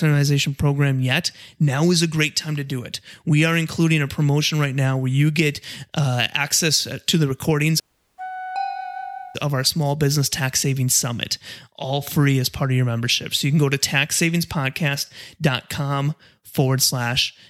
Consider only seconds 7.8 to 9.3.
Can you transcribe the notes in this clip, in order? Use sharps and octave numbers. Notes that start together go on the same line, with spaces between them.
F#5
G5